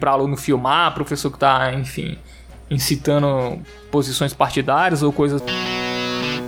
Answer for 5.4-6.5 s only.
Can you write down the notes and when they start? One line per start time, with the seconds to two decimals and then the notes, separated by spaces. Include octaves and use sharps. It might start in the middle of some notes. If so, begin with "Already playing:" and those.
Already playing: B2
5.48 F#3
5.66 F#3
6.23 D3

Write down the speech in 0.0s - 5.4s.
para aluno filmar, professor que está, enfim, incitando posições partidárias ou coisas